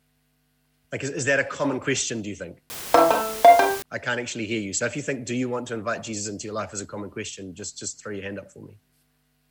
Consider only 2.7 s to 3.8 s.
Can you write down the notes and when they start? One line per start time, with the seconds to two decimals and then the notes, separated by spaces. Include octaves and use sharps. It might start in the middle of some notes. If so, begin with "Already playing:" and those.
2.94 E3
3.10 A3
3.45 F5
3.59 G4